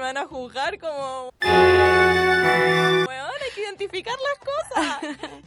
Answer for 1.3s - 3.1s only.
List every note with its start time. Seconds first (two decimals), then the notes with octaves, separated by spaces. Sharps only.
1.42 F2 G#3 F#4 G#4 A6
1.83 F#5
2.43 E3 F#4
2.72 D6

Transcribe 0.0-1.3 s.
van a juzgar como,